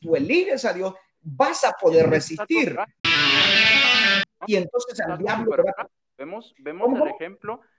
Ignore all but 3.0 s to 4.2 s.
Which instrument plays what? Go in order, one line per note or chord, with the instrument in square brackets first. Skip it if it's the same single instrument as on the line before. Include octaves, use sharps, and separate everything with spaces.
[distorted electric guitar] E3
D3
C#3
D3
F#3
G3
A3
A3
C#4
B3
A3
G3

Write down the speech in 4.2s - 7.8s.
Y entonces el diablo... Vemos, vemos el ejemplo